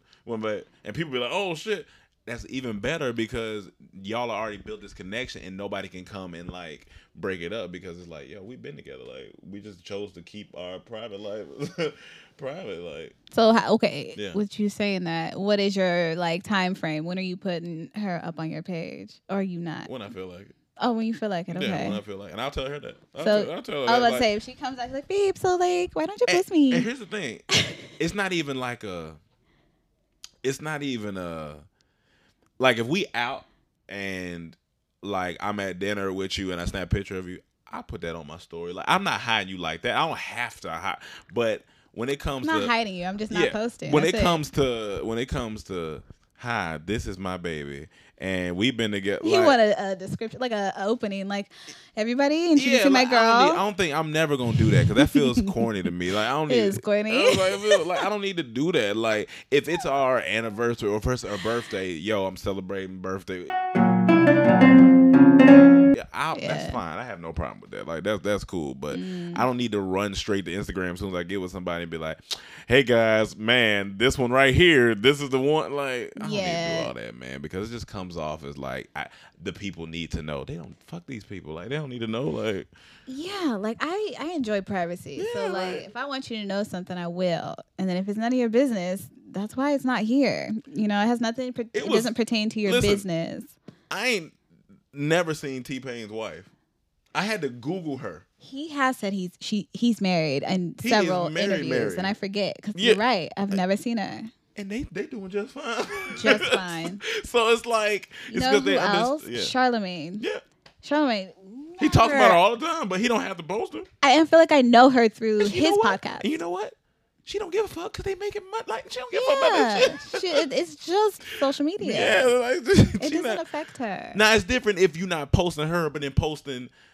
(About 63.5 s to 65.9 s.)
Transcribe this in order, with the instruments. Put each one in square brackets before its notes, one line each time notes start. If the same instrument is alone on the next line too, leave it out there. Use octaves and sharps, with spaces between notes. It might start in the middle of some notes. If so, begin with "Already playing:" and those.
Already playing: [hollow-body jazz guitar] F#4
A#2 F#3
C2 E4
D4
A#2 F#3
C4
F2
C#3 F3
C4
F2 C#4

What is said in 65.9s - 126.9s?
Yeah, I, Yeah. that's fine. I have no problem with that. Like that's that's cool. But Mm. I don't need to run straight to Instagram as soon as I get with somebody and be like, "Hey guys, man, this one right here, this is the one." Like I don't need to Yeah. do all that, man, because it just comes off as like I, the people need to know. They don't fuck these people. Like they don't need to know. Like Yeah, like I I enjoy privacy. so Yeah, like like- if I want you to know something, I will. And then if it's none of your business, that's why it's not here. You know, it has nothing. It, It was- doesn't pertain to your listen, business. I ain't never seen T Pain's wife. I had to Google her. He has said he's she he's married in He several married, interviews, married. and I forget because Yeah. you're right. I've never seen her. And they they doing just fine. Just fine. so it's like You it's know who they else? yeah. Charlemagne. yeah. Charlemagne. He talks about her all the time, but he don't have to her. I feel like I know her through his podcast. And you know what? she don't give a fuck because they making money. Like she don't give a fuck about that shit. she, it, it's just social media. Yeah, like, it doesn't not, affect her. now it's different if you're not posting her, but then posting